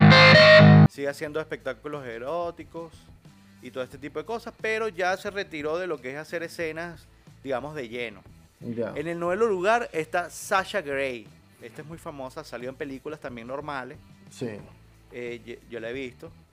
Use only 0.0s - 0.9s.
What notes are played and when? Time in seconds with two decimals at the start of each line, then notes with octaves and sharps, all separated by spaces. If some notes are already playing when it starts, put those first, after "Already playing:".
Already playing: G#2 D#3
0.12 C5
0.35 D#5